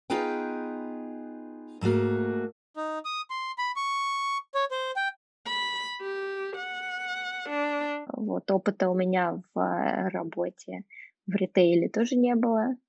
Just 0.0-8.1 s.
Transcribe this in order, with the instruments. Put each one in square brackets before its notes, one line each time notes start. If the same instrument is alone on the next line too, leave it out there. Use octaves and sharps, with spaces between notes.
[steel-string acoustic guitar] B3 D#4 F4 G#4 B4 G5
G#2 A3 A#3 F#4
[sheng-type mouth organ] D#4
D#6
C6
B5
C#6
C#5
C5
G5
[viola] B5
G4
F#5
D4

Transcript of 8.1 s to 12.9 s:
Вот опыта у меня в работе в ритейле тоже не было.